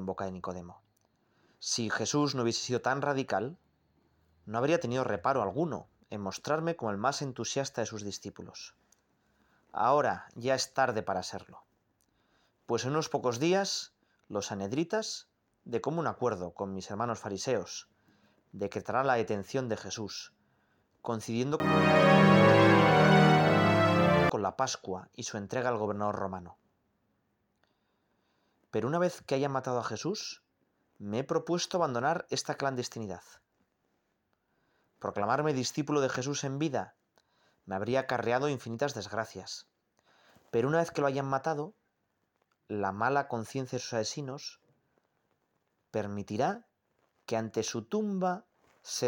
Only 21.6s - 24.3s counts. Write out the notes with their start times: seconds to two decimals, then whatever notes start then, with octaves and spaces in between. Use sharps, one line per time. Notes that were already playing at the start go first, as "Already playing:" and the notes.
Already playing: F#2 D#3 G3 D#5
21.75 C#5
22.04 A2 E3 G3
22.35 C5
22.65 D#2 D#3 G3 F#5
23.26 G#2 F3 E5
23.87 F2 D3 F3 D5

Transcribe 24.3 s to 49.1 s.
con la Pascua y su entrega al gobernador romano. Pero una vez que haya matado a Jesús, me he propuesto abandonar esta clandestinidad. Proclamarme discípulo de Jesús en vida me habría acarreado infinitas desgracias. Pero una vez que lo hayan matado, la mala conciencia de sus asesinos permitirá que ante su tumba se